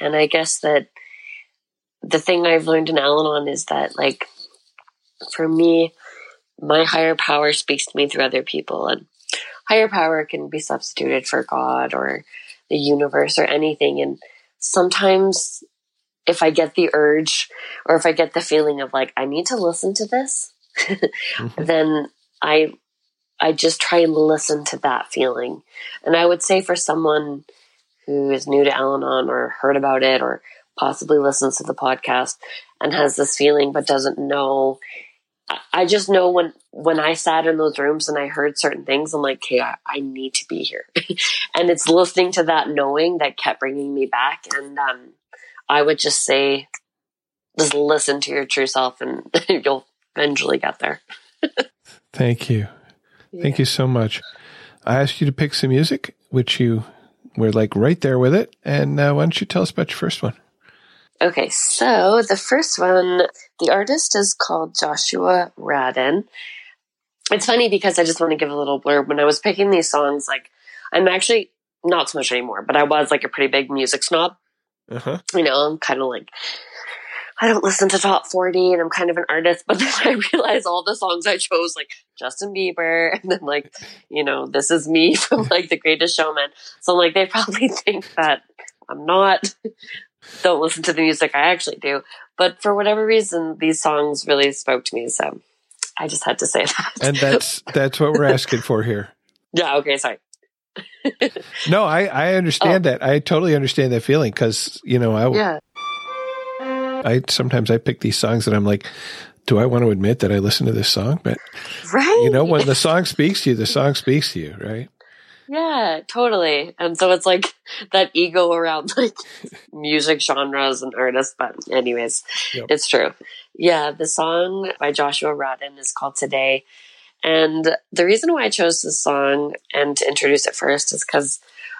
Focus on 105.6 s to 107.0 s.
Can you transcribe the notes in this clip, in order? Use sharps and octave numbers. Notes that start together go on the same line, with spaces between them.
D6
C5
C4